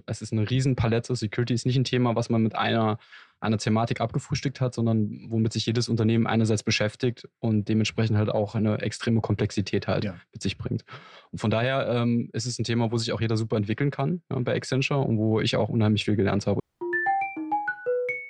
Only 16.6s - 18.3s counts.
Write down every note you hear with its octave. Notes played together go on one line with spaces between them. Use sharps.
F4
A6
G5
D7
D#4
G#5
F#6
B4
C#7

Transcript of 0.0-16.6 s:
Es ist eine Riesenpalette. Security ist nicht ein Thema, was man mit einer einer Thematik abgefrühstückt hat, sondern womit sich jedes Unternehmen einerseits beschäftigt und dementsprechend halt auch eine extreme Komplexität halt ja. mit sich bringt. Und von daher ähm, ist es ein Thema, wo sich auch jeder super entwickeln kann ja, bei Accenture und wo ich auch unheimlich viel gelernt habe.